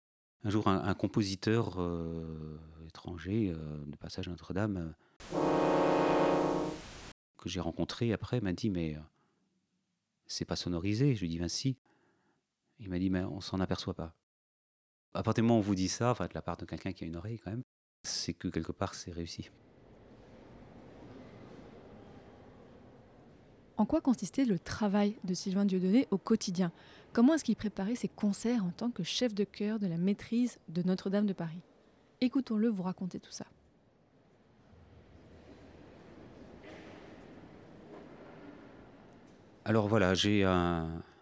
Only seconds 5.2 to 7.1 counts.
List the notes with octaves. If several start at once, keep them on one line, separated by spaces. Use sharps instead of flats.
D3 D#3 F3 F#3 C#4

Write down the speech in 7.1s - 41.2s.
que j'ai rencontré après m'a dit mais c'est pas sonorisé. Je lui dis ben si. Il m'a dit mais on s'en aperçoit pas. À partir du moment où on vous dit ça, enfin de la part de quelqu'un qui a une oreille quand même, c'est que quelque part c'est réussi. En quoi consistait le travail de Sylvain Dieudonné au quotidien? Comment est-ce qu'il préparait ses concerts en tant que chef de chœur de la maîtrise de Notre-Dame de Paris? Écoutons-le vous raconter tout ça. Alors voilà, j'ai un,